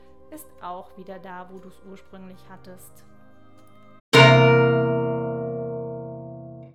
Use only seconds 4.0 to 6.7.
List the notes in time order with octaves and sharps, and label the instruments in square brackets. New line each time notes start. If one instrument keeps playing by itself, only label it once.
[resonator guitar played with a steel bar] E2 C3 A#3 A#4